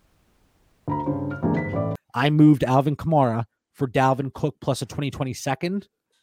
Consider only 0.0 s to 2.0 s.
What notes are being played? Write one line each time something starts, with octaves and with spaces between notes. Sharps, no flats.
D2 A#5 B5
G2 C#3 C5
F6
E2 C3 G#3 A#3 D4
G1 G#2 B6
A1 A2 D5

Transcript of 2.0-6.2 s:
I moved Alvin Kamara for Dalvin Cook plus a 2020 second